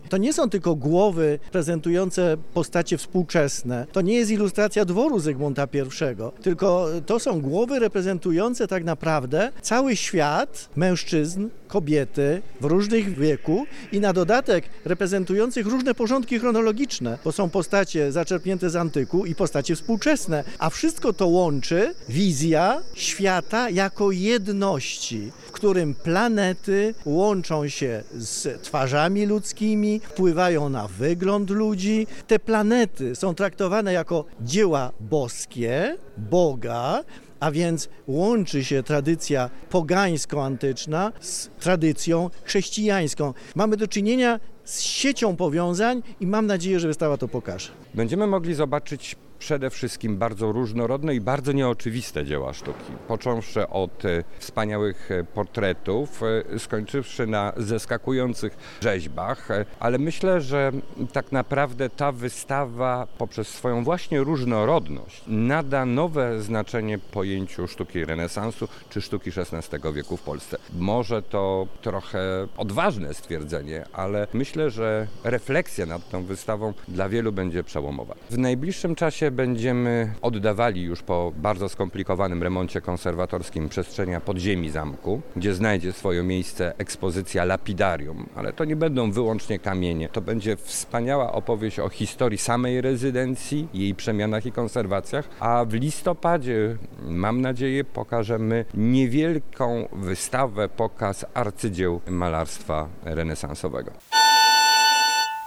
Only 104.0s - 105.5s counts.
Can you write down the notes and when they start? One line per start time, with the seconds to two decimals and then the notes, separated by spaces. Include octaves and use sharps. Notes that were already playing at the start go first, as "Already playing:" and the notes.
104.13 A5 F#6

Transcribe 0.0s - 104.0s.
To nie są tylko głowy prezentujące postacie współczesne. To nie jest ilustracja dworu Zygmunta I, tylko to są głowy reprezentujące tak naprawdę cały świat mężczyzn, kobiety w różnych wieku i na dodatek reprezentujących różne porządki chronologiczne, bo są postacie zaczerpnięte z antyku i postacie współczesne, a wszystko to łączy wizja świata jako jedności, w którym planety łączą się z twarzami ludzkimi, wpływają na wygląd ludzi. Te planety są traktowane jako dzieła boskie, Boga a więc łączy się tradycja pogańsko-antyczna z tradycją chrześcijańską. Mamy do czynienia z siecią powiązań i mam nadzieję, że wystawa to pokaże. Będziemy mogli zobaczyć przede wszystkim bardzo różnorodne i bardzo nieoczywiste dzieła sztuki. Począwszy od e, wspaniałych e, portretów, e, skończywszy na zeskakujących rzeźbach, ale myślę, że tak naprawdę ta wystawa poprzez swoją właśnie różnorodność nada nowe znaczenie pojęciu sztuki renesansu czy sztuki XVI wieku w Polsce. Może to trochę odważne stwierdzenie, ale myślę, że refleksja nad tą wystawą dla wielu będzie przełomowa. W najbliższym czasie będziemy oddawali już po bardzo skomplikowanym remoncie konserwatorskim przestrzenia podziemi zamku, gdzie znajdzie swoje miejsce ekspozycja lapidarium, ale to nie będą wyłącznie kamienie. To będzie wspaniała opowieść o historii samej rezydencji, jej przemianach i konserwacjach, a w listopadzie, mam nadzieję, pokażemy niewielką wystawę, pokaz arcydzieł malarstwa renesansowego.